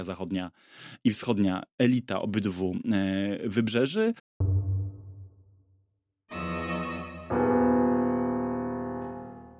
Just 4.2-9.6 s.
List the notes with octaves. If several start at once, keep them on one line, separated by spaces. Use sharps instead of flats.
G2
E2 F3 B3 D#5 C#6 E6
D#1 B3 G#4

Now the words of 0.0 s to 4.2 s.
zachodnia i wschodnia elita obydwu e, wybrzeży,